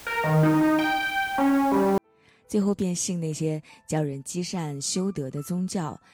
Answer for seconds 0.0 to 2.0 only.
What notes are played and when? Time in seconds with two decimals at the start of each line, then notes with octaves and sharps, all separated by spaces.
0.07 A#4
0.24 D#3
0.43 D#4
0.61 D#4
0.79 G5
1.38 C#4
1.72 G3